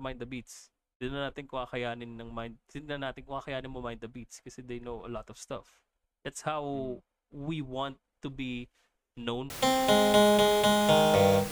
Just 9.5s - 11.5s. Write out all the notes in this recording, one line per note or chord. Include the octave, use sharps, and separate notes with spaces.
C4
G#3
G#3
G#3
G#3
D#3
G2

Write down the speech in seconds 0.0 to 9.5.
Mind the Beats hindi na natin kakayanin ng mind hindi na natin kakayanin mo mind the beats kasi they know a lot of stuff. That's how Mm. we want to be known